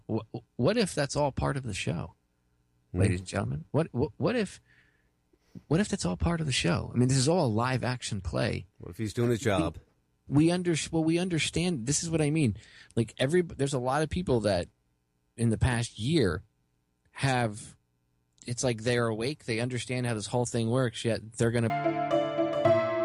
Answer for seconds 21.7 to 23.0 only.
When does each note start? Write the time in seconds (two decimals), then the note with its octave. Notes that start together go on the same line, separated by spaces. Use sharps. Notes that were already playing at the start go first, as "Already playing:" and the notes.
Already playing: D3 F5
21.84 E4
22.11 E4 D5
22.38 E4
22.53 D5
22.65 A#2 E5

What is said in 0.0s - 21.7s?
What, what if that's all part of the show, hmm. ladies and gentlemen? What, what what if what if that's all part of the show? I mean, this is all a live action play. What if he's doing his job? we under well we understand this is what i mean like every there's a lot of people that in the past year have it's like they're awake they understand how this whole thing works yet they're going to